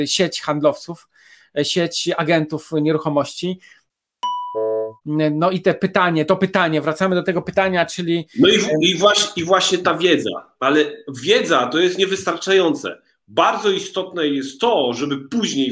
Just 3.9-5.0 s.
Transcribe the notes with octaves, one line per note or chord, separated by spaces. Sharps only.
B5
A2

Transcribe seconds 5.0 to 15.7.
No i te pytanie, to pytanie, wracamy do tego pytania, czyli. No i, i, właśnie, i właśnie ta wiedza, ale wiedza to jest niewystarczające. Bardzo istotne jest to, żeby później